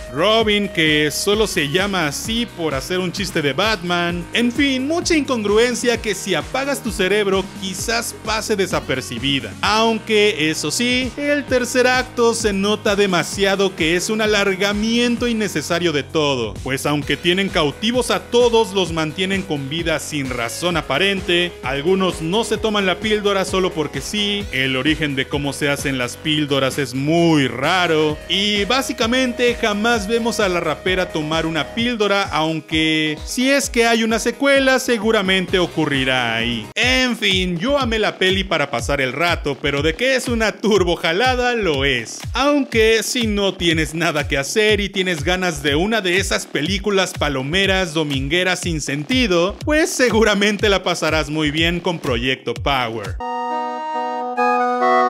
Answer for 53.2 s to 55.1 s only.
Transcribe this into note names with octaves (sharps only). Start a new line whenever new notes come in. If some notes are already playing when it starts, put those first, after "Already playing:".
Already playing: B3 A#5
D#4
B3
B3 G#5
F#5
F#4 E5